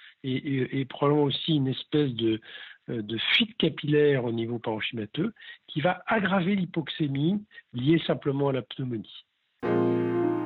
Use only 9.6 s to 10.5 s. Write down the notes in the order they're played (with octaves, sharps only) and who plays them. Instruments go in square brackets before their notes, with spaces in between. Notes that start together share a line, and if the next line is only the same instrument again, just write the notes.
[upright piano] A#2 F3 G#3 C4 [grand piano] F4
[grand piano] F4
D#4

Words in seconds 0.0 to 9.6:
et, et, probablement aussi une espèce de, euh, fuite capillaire au niveau parenchymateux qui va aggraver l'hypoxémie liée simplement à la pneumonie.